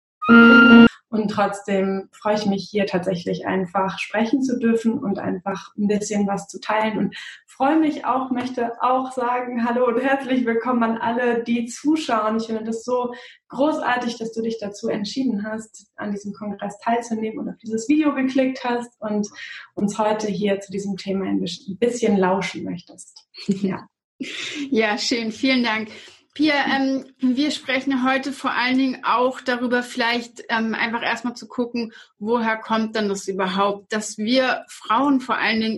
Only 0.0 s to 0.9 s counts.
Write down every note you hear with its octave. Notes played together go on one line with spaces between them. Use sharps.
D#6
A#3 F6
C4
A#3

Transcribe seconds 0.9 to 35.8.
und trotzdem freue ich mich hier tatsächlich einfach sprechen zu dürfen und einfach ein bisschen was zu teilen und freue mich auch, möchte auch sagen, hallo und herzlich willkommen an alle, die zuschauen. Ich finde das so großartig, dass du dich dazu entschieden hast, an diesem Kongress teilzunehmen und auf dieses Video geklickt hast und uns heute hier zu diesem Thema ein bisschen lauschen möchtest. Ja. Ja, schön. Vielen Dank. Pia, ähm, wir sprechen heute vor allen Dingen auch darüber, vielleicht ähm, einfach erstmal zu gucken, woher kommt denn das überhaupt, dass wir Frauen vor allen Dingen